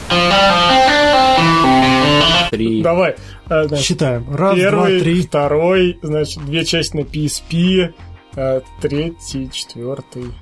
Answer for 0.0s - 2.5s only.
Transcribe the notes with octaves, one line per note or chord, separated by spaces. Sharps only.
F3
G3
F3
C4
D4
C4
E3
C3
C3
D3
E3
F3